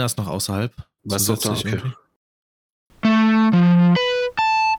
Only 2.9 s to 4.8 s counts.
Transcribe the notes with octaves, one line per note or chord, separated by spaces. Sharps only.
A3
F3
B4
A5